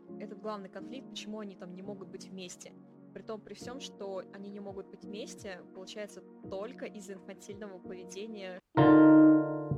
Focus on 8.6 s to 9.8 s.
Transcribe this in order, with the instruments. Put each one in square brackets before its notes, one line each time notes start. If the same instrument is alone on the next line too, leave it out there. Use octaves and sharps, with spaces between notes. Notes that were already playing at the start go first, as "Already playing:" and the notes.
[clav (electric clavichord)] D3 F4 A#4 [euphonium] D#4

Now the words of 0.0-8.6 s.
этот главный конфликт, почему они там не могут быть вместе. При том, при всем, что они не могут быть вместе, получается только из-за инфантильного поведения